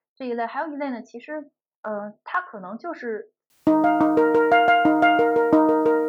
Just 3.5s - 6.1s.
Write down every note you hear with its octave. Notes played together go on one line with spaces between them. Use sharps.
D#4
F5
D#4
A#4
A#4
F5
F5
D#4
F5
A#4
A#4
D#4
A#4
A#4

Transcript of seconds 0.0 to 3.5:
这一类，还有一类呢，其实，嗯，他可能就是